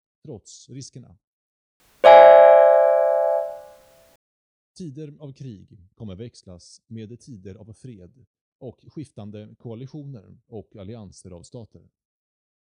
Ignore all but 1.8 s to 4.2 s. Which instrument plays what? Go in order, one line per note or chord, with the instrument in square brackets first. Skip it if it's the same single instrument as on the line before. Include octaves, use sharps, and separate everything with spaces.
[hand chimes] C5 D5 E5 G#5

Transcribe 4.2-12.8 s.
Tider av krig kommer växlas med tider av fred och skiftande koalitioner och allianser av stater.